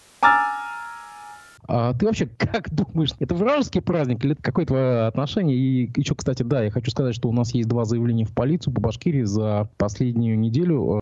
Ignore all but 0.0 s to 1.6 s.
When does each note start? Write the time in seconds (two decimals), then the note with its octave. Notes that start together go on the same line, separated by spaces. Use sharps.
0.23 G#5 A#5 D6 E6 F6 A6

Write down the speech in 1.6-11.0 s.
А ты вообще как думаешь, это вражеский праздник или это какое твое отношение? И еще, кстати, да, я хочу сказать, что у нас есть два заявления в полицию по Башкирии за последнюю неделю.